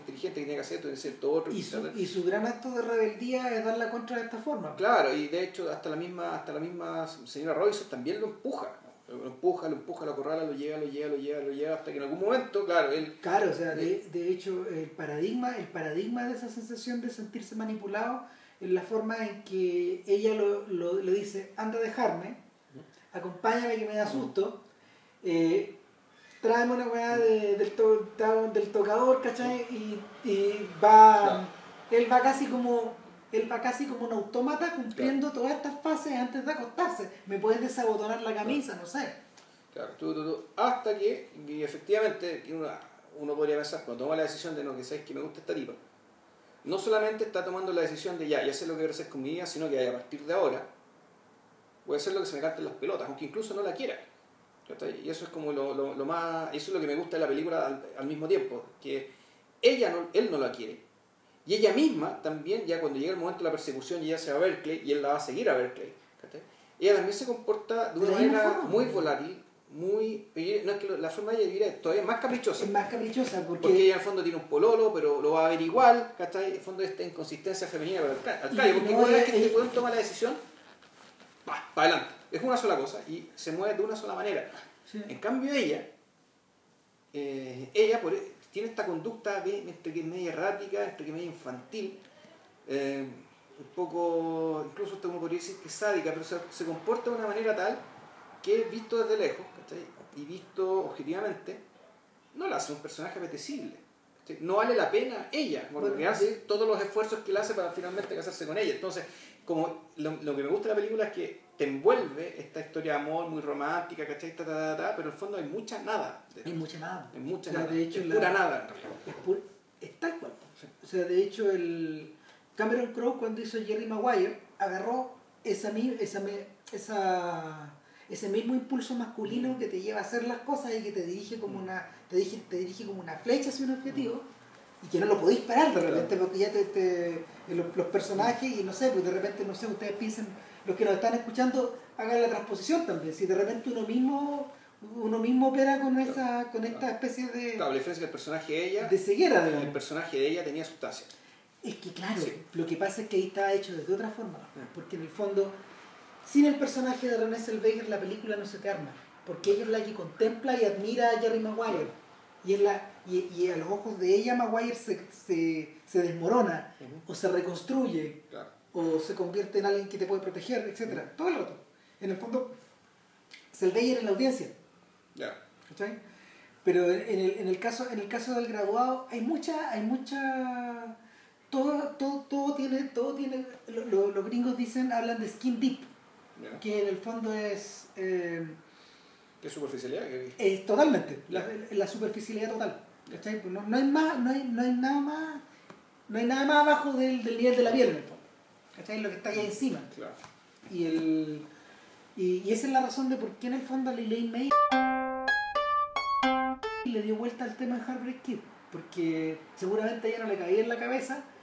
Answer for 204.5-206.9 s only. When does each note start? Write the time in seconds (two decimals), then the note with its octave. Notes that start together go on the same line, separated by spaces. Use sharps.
204.51 D5
204.72 C4
205.28 G#5
205.55 D5
205.96 C#6
206.23 C4
206.63 A4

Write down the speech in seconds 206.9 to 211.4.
le dio vuelta al tema de Heartbreak Kid porque seguramente a ella no le cabía en la cabeza